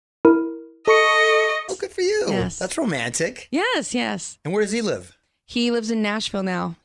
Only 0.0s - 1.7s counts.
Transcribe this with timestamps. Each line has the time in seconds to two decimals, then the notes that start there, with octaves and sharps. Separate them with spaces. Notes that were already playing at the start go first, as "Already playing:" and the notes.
0.25 E4 A#4
0.88 A4 D#5 C#6 C#7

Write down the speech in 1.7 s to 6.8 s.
Oh, good for you. Yes. That's romantic. Yes, yes. And where does he live? He lives in Nashville now.